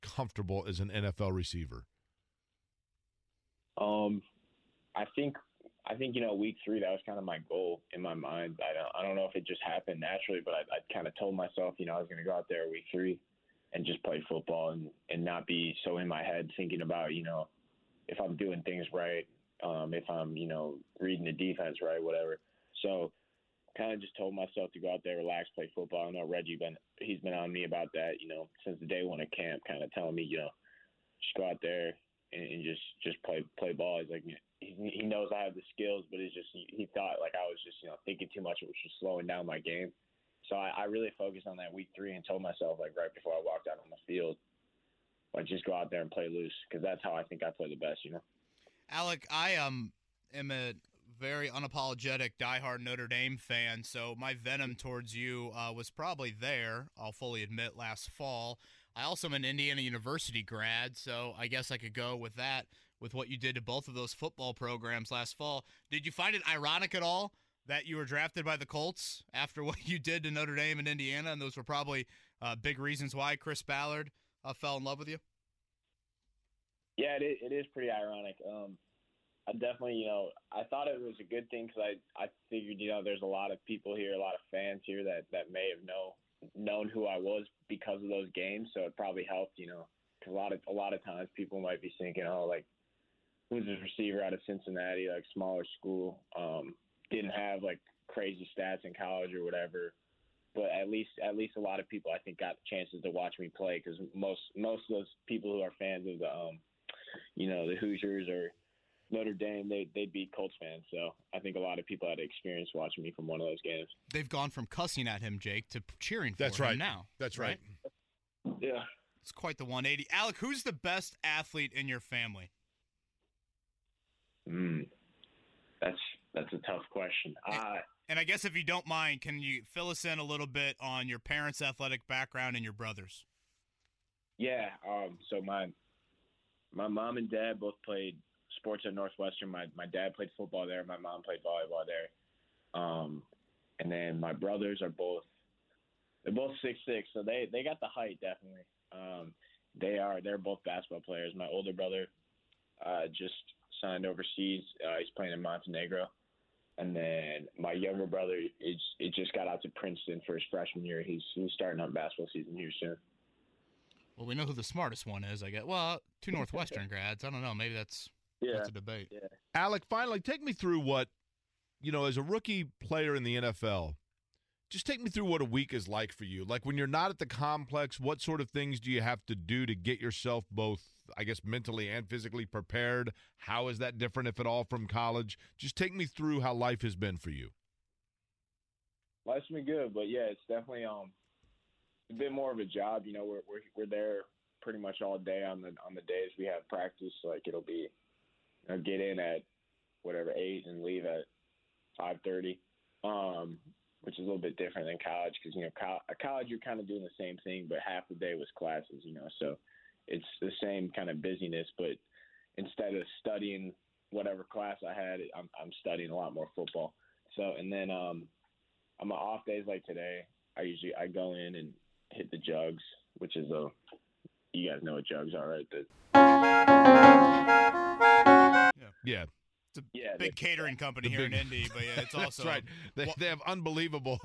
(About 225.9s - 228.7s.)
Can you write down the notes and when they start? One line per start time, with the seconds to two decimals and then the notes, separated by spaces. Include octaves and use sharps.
226.14 C#4 F4
226.41 A#4 F5 G#5
226.68 C#4 F4
226.85 C4
226.94 A#4 F5 G#5
227.03 C#4
227.20 F4
227.47 A#4 F5 G#5
227.73 F4
228.00 A#4 F5 G#5
228.26 C#4 F#4
228.52 C5 F#5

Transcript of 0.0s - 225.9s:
comfortable as an NFL receiver? Um, I think I think you know week three that was kind of my goal in my mind. I don't I don't know if it just happened naturally, but I, I kind of told myself you know I was going to go out there week three and just play football and and not be so in my head thinking about you know if I'm doing things right, um, if I'm you know reading the defense right, whatever. So kind of just told myself to go out there, relax, play football. I know Reggie been he's been on me about that, you know, since the day one at camp, kind of telling me, you know, just go out there and, and just just play play ball. He's like he, he knows I have the skills, but it's just he thought like I was just you know thinking too much, which was just slowing down my game. So I, I really focused on that week three and told myself like right before I walked out on the field, like just go out there and play loose because that's how I think I play the best, you know. Alec, I um am a very unapologetic diehard Notre Dame fan, so my venom towards you uh, was probably there. I'll fully admit last fall I also am an Indiana University grad, so I guess I could go with that with what you did to both of those football programs last fall. Did you find it ironic at all that you were drafted by the Colts after what you did to Notre Dame and Indiana, and those were probably uh, big reasons why Chris Ballard uh, fell in love with you? Yeah, it is, it is pretty ironic. Um, I definitely, you know, I thought it was a good thing because I, I figured, you know, there's a lot of people here, a lot of fans here that that may have know known who I was because of those games. So it probably helped, you know, because a lot of a lot of times people might be thinking, oh, like who's this receiver out of Cincinnati, like smaller school, um, didn't have like crazy stats in college or whatever. But at least at least a lot of people I think got chances to watch me play because most most of those people who are fans of the um, you know the Hoosiers or Notre Dame, they they'd be Colts fans. So I think a lot of people had experience watching me from one of those games. They've gone from cussing at him, Jake, to cheering for That's him right. now. That's right. Yeah. It's quite the 180. Alec, who's the best athlete in your family? Mm. That's that's a tough question. Uh, And I guess if you don't mind, can you fill us in a little bit on your parents' athletic background and your brothers? yeah. Um. So my my mom and dad both played sports at Northwestern. My my dad played football there. My mom played volleyball there. Um, and then my brothers are both they're both six six, so they they got the height definitely. Um, they are they're both basketball players. My older brother uh, just signed overseas. Uh, he's playing in Montenegro. And then my younger brother is it just got out to Princeton for his freshman year. He's he's starting on basketball season here soon. Well, we know who the smartest one is, I guess. Well, two Northwestern grads. I don't know. Maybe that's Yeah, that's a debate. Alec, finally, take me through what, you know, as a rookie player in the NFL, just take me through what a week is like for you. Like when you're not at the complex, what sort of things do you have to do to get yourself both, I guess, mentally and physically prepared? How is that different, if at all, from college? Just take me through how life has been for you. life's been good, but yeah, it's definitely um a bit more of a job. You know, we're we're we're there pretty much all day on the on the days we have practice. Like it'll be, you know, get in at whatever eight and leave at five thirty, um, which is a little bit different than college because you know co- at college you're kind of doing the same thing, but half the day was classes. You know, so it's the same kind of busyness, but instead of studying whatever class I had, I'm I'm studying a lot more football. So and then um on my off days like today, I usually I go in and hit the jugs, which is a you guys know what jugs are, right? The,